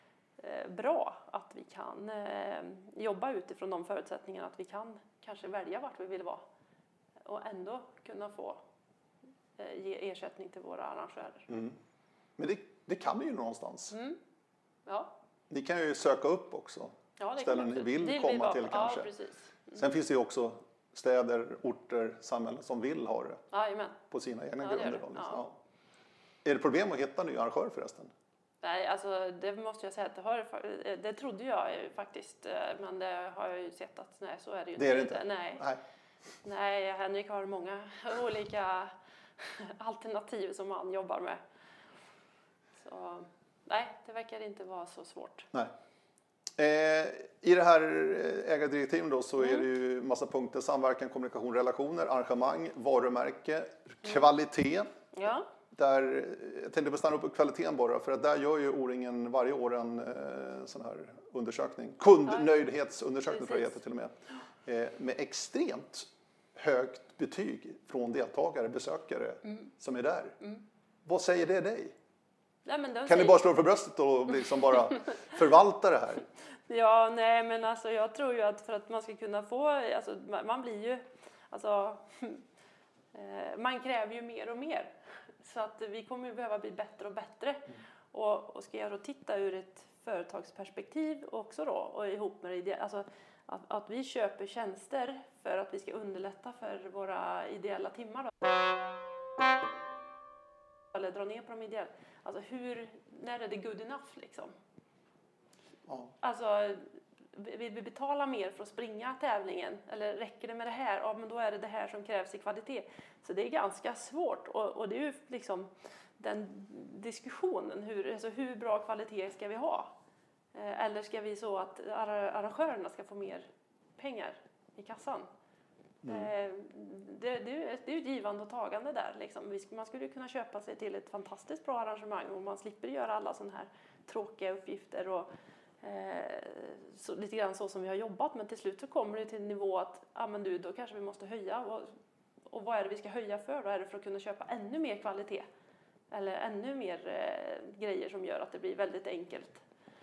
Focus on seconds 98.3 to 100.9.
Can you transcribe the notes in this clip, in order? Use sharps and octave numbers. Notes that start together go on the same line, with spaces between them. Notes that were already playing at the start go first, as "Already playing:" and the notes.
F#3 C5
C4 C#5
D5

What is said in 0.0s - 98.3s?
eh, bra att vi kan eh, jobba utifrån de förutsättningarna att vi kan kanske välja vart vi vill vara och ändå kunna få eh, ge ersättning till våra arrangörer. Mm. Men det, det kan ni ju någonstans. Ja, Ni kan ju söka upp också. ja Ställen ni vi vill komma vara till kanske. Ja, precis. Sen finns det ju också städer, orter, samhällen som vill ha det Jajamän. på sina egna Ja, det grunder. det. Då, liksom. Ja. Är det problem att hitta nya arrangörer förresten? Nej, alltså det måste jag säga att det har, det trodde jag faktiskt, eh, men det har jag ju sett att nej, så är det ju Det är det inte? Nej. Nej. nej, Henrik har många olika alternativ som han jobbar med. Så nej, det verkar inte vara så svårt. Nej. Eh, I det här ägardirektiven då så är Mm. det ju massa punkter. Samverkan, kommunikation, relationer, arrangemang, varumärke, kvalitet. Ja, Där, jag tänkte bestanna upp på kvaliteten bara för att där gör ju O-ringen varje år en eh, sån här undersökning. Kundnöjdhetsundersökning tror jag heter till och med. Eh, med extremt högt betyg från deltagare, besökare Mm. som är där. Vad säger det dig? Nej, men de Kan ni säger- bara slå er för bröstet och liksom bara förvalta det här? Ja, nej men alltså jag tror ju att för att man ska kunna få, alltså man blir ju, alltså eh, man kräver ju mer och mer. Så att vi kommer ju behöva bli bättre och bättre. Och, och ska jag då titta ur ett företagsperspektiv också då och ihop med det alltså att, att vi köper tjänster för att vi ska underlätta för våra ideella timmar då,